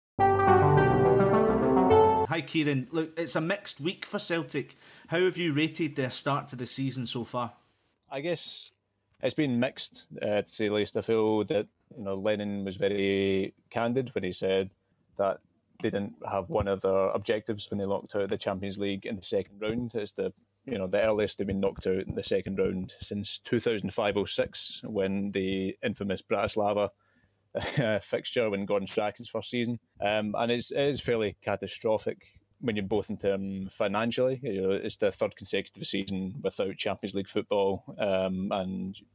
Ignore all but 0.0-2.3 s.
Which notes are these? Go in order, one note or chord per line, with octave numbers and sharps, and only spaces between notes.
G1 G4
G1
G4
G2 F#4
D3
B1 G4
B1
B2
G3
A3
C2
C3
F#3
F#2 A4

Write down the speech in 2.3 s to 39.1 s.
Hi, Kieran. Look, it's a mixed week for Celtic. How have you rated their start to the season so far? I guess it's been mixed, uh, to say the least. I feel that you know Lennon was very candid when he said that they didn't have one of their objectives when they locked out the Champions League in the second round. It's the you know the earliest they've been knocked out in the second round since 2005-06 when the infamous Bratislava uh, fixture when Gordon Strachan's first season, um, and it's it is fairly catastrophic when you're both in term financially. You know, it's the third consecutive season without Champions League football, um, and